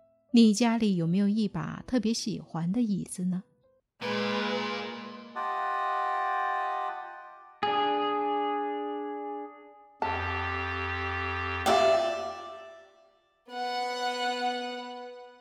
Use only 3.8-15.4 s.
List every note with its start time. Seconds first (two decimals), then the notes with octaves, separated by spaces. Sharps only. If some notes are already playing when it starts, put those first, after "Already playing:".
4.02 A#2 G#3 B4
5.36 F4 G4 D#5 F#5 A5
7.63 D4 G#4
10.02 F2 G4 A5
11.66 F4 G4 D5 E5 G5
13.50 B3 F#5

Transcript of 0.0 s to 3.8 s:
你家里有没有一把特别喜欢的椅子呢？